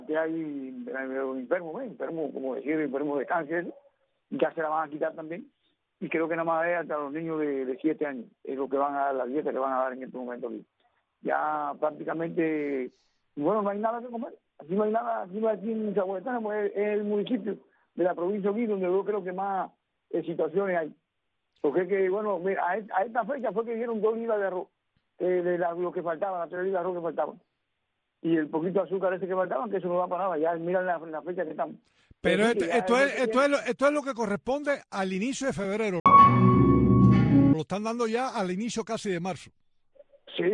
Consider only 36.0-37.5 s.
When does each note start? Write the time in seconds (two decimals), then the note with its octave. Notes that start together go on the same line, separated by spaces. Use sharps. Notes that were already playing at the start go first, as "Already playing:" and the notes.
36.06 B3 C#6
36.22 B2
36.37 F#3
36.53 C#2
36.68 B3
36.84 B2
36.99 D#3
37.15 A3
37.31 C#4